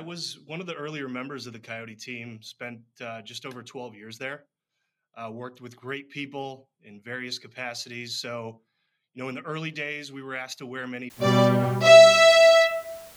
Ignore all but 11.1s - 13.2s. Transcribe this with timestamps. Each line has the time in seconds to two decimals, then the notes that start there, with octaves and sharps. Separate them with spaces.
11.21 B2 G3 D5
11.83 E5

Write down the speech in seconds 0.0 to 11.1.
was one of the earlier members of the Coyote team. Spent uh, just over 12 years there. Uh, worked with great people in various capacities. So, you know, in the early days, we were asked to wear many